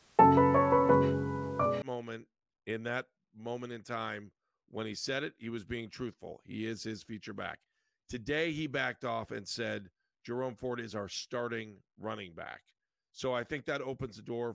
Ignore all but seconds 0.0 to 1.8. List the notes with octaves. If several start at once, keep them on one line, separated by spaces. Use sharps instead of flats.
F#2 C#3 F#3 A4 A5
B4 B5
C#5 C#6
B4 B5
F#2 C#3 G#3 B4 B5
B2 G#3 D5 D6